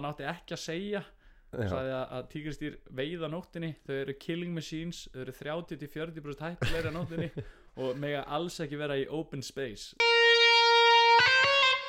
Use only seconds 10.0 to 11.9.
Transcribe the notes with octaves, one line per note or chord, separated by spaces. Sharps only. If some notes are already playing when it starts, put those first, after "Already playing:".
Already playing: A#4
B4
C5
C#5
C5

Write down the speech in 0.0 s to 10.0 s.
hann átti ekki að segja. Sagði að, að tígristýr veiða nóttinni þau eru killing machines, þau eru 30-40% hættulegri að nóttinni og mega alls ekki vera í open space.